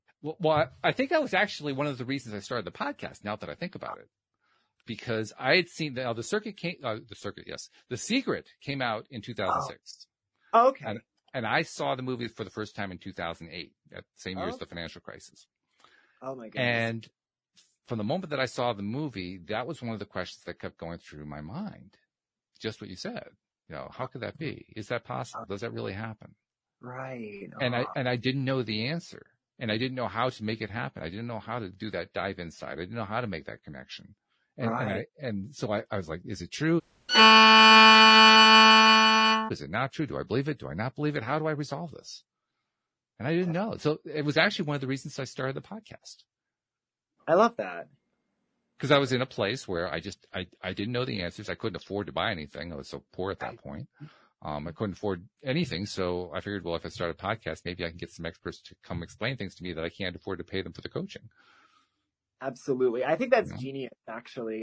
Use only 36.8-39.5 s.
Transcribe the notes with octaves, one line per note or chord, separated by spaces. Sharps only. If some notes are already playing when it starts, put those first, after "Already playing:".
A3 F#6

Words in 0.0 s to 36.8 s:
well, well, I think that was actually one of the reasons I started the podcast. Now that I think about it, because I had seen now the circuit came, uh, the circuit, yes, the secret came out in 2006. Oh. Okay. And, and I saw the movie for the first time in 2008, at the same year oh. as the financial crisis. Oh my goodness. And from the moment that I saw the movie, that was one of the questions that kept going through my mind. Just what you said. You know, how could that be? Is that possible? Does that really happen? Right. And I, uh-huh. and I didn't know the answer and I didn't know how to make it happen. I didn't know how to do that dive inside. I didn't know how to make that connection. And, right. and, I, and so I, I was like, is it true?